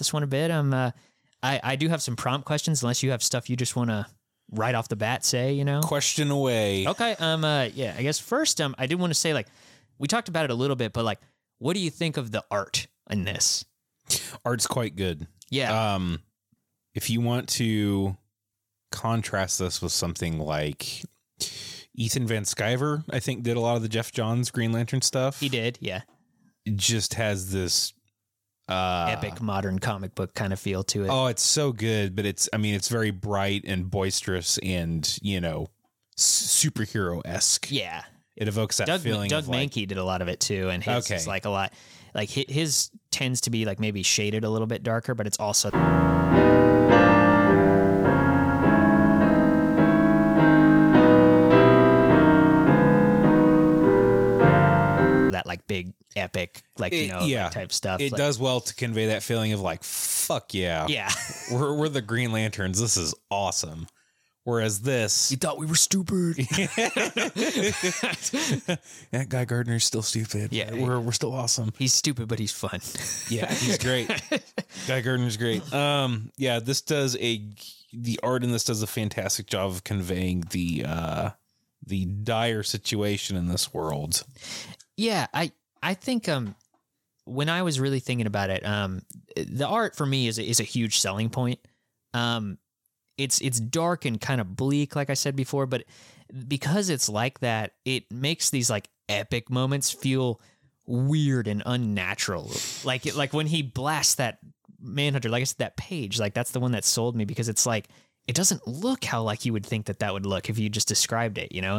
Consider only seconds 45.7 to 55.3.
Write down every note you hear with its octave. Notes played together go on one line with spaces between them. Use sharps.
E2 C#3 F#3 A#3
A#2 G3 B3 D#4
G#2 F3 A#3 D4 F4
G2 E3 G3
F2 C#3 F3 A#3 C#4
F#2 D#3 G#3 C#4 E4
E3 A3 C4 D#4
D#3 G#3 C#4 E4
D#3 G#3 C4 D#4
A#2 F#3 B3 D#4
B2 G3 C4 E4
F#2 D#3 F#3 A#3 D#4
D3 F3 G#3 B3
D#3 F#3 B3 D#4
A#2 G3 B3
G2 D3 F3 A#3
D#3 G3 C4